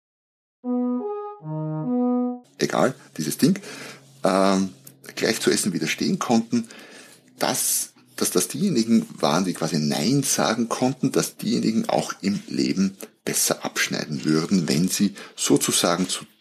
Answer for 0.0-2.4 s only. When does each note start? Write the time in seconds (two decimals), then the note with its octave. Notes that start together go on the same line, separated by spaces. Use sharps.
0.64 B3
1.00 G#4
1.42 D#3
1.83 B3